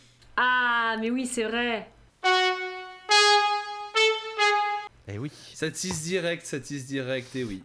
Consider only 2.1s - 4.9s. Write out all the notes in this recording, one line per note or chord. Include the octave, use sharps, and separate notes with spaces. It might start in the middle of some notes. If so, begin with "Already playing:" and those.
F#4
G#4
A4
G#4